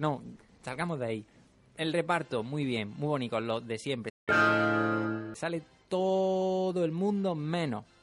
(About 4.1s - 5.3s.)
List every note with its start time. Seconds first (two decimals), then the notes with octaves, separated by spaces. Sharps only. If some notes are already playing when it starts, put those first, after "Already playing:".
4.29 A2 C#3 F3 D4 A4 D#5 F6 G6